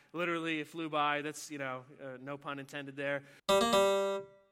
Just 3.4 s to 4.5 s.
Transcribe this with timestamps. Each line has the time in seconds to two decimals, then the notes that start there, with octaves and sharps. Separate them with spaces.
3.49 G3
3.61 A#3
3.73 G3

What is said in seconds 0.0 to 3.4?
Literally, it flew by. That's, you know, uh, no pun intended there.